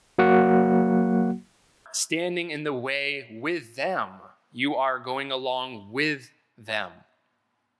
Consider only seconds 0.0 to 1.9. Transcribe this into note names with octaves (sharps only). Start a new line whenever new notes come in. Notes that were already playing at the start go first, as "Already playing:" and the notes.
F#3 A#3 F#4 F#5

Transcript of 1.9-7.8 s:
standing in the way with them, you are going along with them.